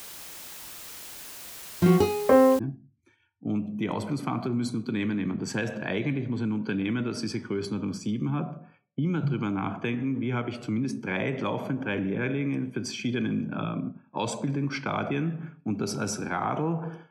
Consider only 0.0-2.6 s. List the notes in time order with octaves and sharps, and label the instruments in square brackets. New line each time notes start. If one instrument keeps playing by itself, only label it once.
[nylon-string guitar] F3 F#4
G#4
[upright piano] C4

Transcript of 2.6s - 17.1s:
Ja? Und die Ausbildungsverantwortung müssen Unternehmen nehmen. Das heißt, eigentlich muss ein Unternehmen, das diese Größenordnung 7 hat, immer drüber nachdenken, wie habe ich zumindest drei, laufend drei Lehrlinge in verschiedenen ähm, Ausbildungsstadien und das als Radl